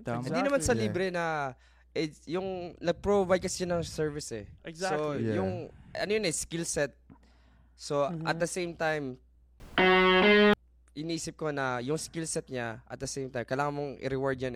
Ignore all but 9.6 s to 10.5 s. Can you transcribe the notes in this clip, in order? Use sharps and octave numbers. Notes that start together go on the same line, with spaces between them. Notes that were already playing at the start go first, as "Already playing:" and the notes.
F#3
G#3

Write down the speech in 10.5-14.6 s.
inisip ko na yung skill set niya, at the same time, kailangan mong i-reward yan